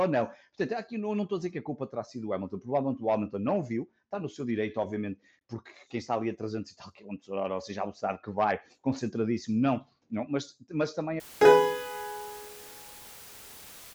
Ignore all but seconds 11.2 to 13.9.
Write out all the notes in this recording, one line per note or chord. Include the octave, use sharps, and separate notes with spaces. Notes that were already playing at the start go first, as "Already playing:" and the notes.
G#4 B4